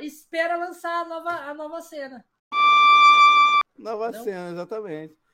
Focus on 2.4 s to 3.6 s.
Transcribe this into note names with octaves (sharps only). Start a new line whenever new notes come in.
D6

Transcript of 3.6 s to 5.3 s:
Nova Entendeu? cena, exatamente.